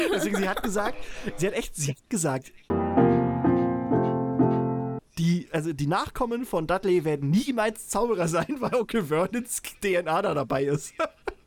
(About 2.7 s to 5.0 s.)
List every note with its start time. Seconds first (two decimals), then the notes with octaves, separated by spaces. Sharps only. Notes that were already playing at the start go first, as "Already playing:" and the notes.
Already playing: F2 E3 G3 A#3
2.97 E2 C3 F3 A#3
3.44 A#2 F3 C4
3.91 C3 F3 A3 C4
4.39 C3 F3 A3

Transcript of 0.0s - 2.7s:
Deswegen, sie hat gesagt, sie hat echt, sie hat gesagt,